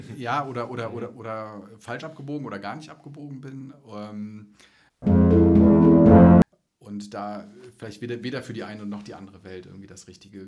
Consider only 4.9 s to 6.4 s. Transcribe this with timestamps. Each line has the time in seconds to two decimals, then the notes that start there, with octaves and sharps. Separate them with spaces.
5.06 F2 G#3
5.31 C4 E4 A4
5.55 E2 G#3
5.81 C4 E4 A4
6.05 F2 A3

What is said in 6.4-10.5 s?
und da vielleicht weder, weder für die eine noch die andere Welt irgendwie das Richtige